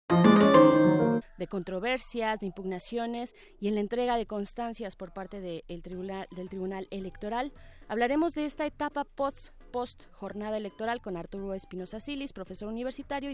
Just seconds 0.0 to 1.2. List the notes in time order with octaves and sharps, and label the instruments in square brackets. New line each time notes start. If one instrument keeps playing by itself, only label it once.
[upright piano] F3 [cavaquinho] D#5
[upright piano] G#3 [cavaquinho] D5
[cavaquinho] D#5
[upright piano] C#4 [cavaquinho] D5
[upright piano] D#3 [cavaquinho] C5
[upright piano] D#3
F#3
A#3